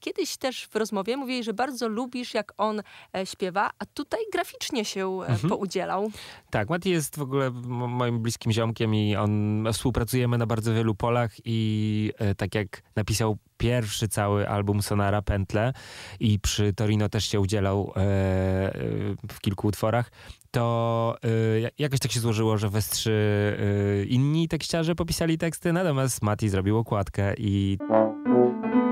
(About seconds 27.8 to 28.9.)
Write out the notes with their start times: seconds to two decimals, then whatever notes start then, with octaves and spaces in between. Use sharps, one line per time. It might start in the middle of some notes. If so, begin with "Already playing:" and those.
Already playing: D4
27.89 A2
28.25 B3
28.31 B2 A3
28.63 A3
28.72 B3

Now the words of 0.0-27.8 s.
kiedyś też w rozmowie mówiłeś, że bardzo lubisz, jak on śpiewa, a tutaj graficznie się mhm. poudzielał. Tak, Mati jest w ogóle moim bliskim ziomkiem i on współpracujemy na bardzo wielu polach i e, tak jak napisał pierwszy cały album Sonara Pętle i przy Torino też się udzielał e, e w kilku utworach, to y, jakoś tak się złożyło, że we trzy y, inni tekściarze popisali teksty, natomiast Mati zrobił okładkę i